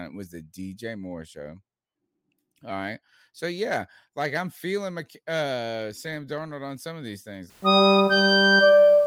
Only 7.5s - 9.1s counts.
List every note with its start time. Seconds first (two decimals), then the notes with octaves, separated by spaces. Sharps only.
7.65 G3 D#6
8.10 G3 G6
8.61 D5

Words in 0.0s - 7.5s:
It was the DJ Moore show. All right. So, yeah, like I'm feeling uh, Sam Darnold on some of these things.